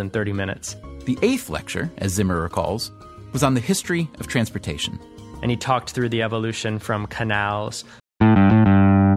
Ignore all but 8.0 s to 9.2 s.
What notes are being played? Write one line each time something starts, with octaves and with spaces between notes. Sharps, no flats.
A2
G2
A2
G2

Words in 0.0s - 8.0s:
in 30 Minutes. The eighth lecture, as Zimmer recalls, was on the history of transportation. And he talked through the evolution from canals